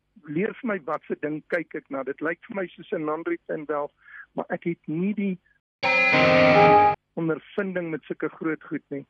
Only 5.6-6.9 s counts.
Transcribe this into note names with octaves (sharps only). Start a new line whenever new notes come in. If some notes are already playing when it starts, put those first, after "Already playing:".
C4 C#5 A#5
E2 D3 D#3 C4
G#4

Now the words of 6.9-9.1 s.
ondervinding met sulke groot goed nie.